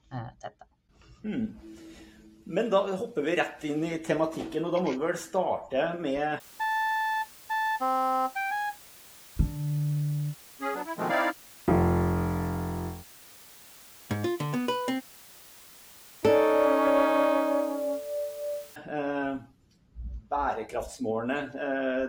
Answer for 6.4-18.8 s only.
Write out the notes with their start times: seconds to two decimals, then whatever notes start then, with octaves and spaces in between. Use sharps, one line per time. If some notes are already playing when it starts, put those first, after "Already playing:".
6.60 A5
7.50 A5
7.81 C4
8.36 G5
8.51 G#5
9.39 D3
10.61 C#4 G#4
10.74 F#3 B3 D4
10.85 E4
10.98 B2 D#3 F3 G#3 A3 C4
11.09 C4 D#4 E4 D5 F5
11.68 F1 F3
14.11 G#2
14.24 F4
14.40 D3
14.54 B3
14.68 B4
14.88 C4
16.25 C#4 D#4 A4 D5